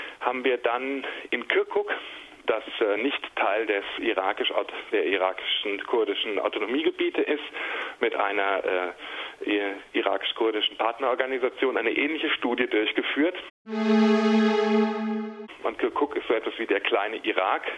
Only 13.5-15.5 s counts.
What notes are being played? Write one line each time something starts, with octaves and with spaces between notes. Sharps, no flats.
A3 G#4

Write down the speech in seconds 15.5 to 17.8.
Und Kirkuk ist so etwas wie der kleine Irak,